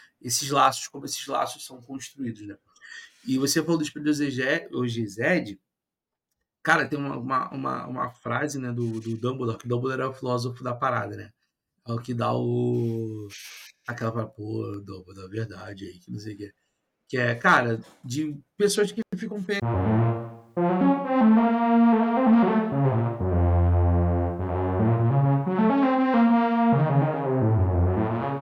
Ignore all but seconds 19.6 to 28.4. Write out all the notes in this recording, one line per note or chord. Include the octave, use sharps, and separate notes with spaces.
A#2
F#2
A2
A#2
F3
F#3
C#4
C4
A3
A#3
A3
A#3
C4
A3
A#3
F#3
A3
C#3
C3
A2
A#2
F#2
F2
F#2
F2
F#2
A2
A#2
A#2
C#3
C#3
F#3
A3
C#4
C4
C4
A#3
A#3
C#3
D#3
C#3
D#3
C#3
C3
A2
F#2
F2
F#2
A2
A#2
C#3